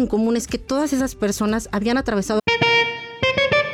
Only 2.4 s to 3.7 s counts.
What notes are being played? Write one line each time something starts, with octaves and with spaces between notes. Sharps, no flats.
A#4
A#4
C5
C#5
D5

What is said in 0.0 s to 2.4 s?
en común es que todas esas personas habían atravesado